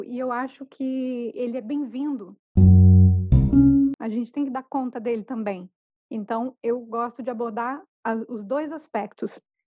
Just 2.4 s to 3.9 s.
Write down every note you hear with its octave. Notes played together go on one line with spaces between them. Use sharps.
F#2
C2
C#4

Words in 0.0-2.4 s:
e eu acho que ele é bem-vindo.